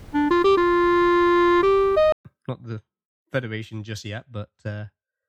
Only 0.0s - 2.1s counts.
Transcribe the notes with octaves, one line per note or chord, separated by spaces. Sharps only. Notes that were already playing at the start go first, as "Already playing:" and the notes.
D4
F4
G4
F4
G4
D#5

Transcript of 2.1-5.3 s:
Not the Federation just yet, but uh,